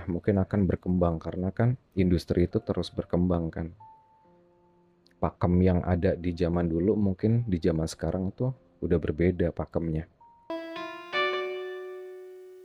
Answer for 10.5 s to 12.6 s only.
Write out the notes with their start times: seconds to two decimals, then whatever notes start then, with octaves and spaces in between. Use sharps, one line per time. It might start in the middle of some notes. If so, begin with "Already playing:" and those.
Already playing: E4
10.76 F4
11.13 F#4 D5